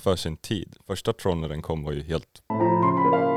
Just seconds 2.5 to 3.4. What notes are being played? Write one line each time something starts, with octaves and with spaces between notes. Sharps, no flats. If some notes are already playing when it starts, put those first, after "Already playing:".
Already playing: A2 A3 C4 A5 B5
F3 A#5
C#3 C6
B5
A#3
F5